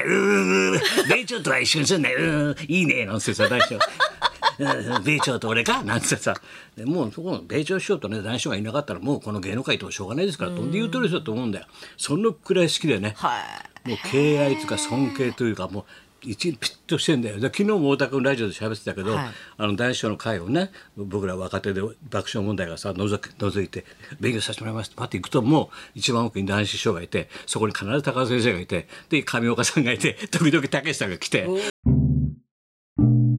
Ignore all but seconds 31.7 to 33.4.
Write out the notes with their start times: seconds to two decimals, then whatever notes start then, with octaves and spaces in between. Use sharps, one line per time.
31.86 D2 C3 G3 B3
32.99 B2 A3 D4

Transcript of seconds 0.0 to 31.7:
うーん 米朝とは一緒にすんなよ。うーんいいねなんてさ男子はうん米朝と俺かなんてさ。でもうそこの米朝師匠とね男子がいなかったらもうこの芸能界としょうがないですからとんで言うとる人だと思うんだよ。そのくらい好きでね、はい。もう敬愛というか尊敬というかもう一ピッとしてんだよ。で昨日も太田君ラジオで喋ってたけど、はいあの男子の会をね僕ら若手で爆笑問題がさ覗き覗いて勉強させてもらいますってパッて行くともう一番奥に男子師匠がいてそこに必ず高田先生がいてで上岡さんがいて 時々武さんが来て